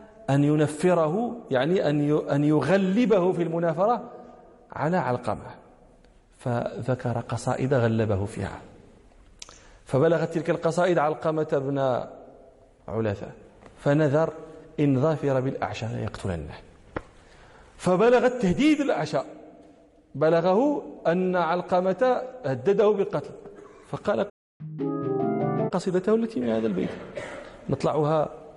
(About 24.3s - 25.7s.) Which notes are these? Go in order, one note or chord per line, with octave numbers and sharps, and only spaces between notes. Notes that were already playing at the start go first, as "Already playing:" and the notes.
D#3 G#3
C#4 D#4 E4 G#4
C3 F3 D4 D#4 G4
A3 C4 E4 F5
C3 D#3 D5 F#5
G3 C4 F#4 A4 E5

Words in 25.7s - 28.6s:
قصيدته التي من هذا البيت. نطلعها